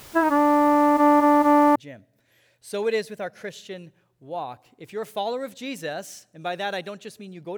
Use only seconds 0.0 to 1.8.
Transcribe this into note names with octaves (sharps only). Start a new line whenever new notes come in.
E4
D#4
D4
D4
D4
D4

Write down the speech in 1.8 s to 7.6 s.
gym. So it is with our Christian walk. If you're a follower of Jesus, and by that I don't just mean you go